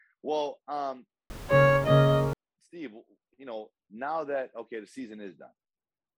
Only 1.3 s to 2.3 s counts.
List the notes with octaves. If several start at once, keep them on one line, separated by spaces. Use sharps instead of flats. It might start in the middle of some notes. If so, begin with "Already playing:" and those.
C#3 A#3 C#4 G#4 C#5
C#3 A#3 C#4 G#4 D#5